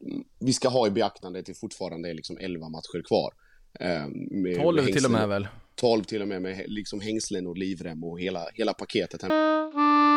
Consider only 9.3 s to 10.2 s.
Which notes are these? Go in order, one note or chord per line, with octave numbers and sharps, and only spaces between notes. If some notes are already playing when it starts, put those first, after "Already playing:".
Already playing: D#4
D4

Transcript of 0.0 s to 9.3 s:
vi ska ha i beaktande att det fortfarande är liksom 11 matcher kvar. Eh, med, 12 med till och med väl? 12 till och med med liksom hängslen och livrem och hela, hela paketet här.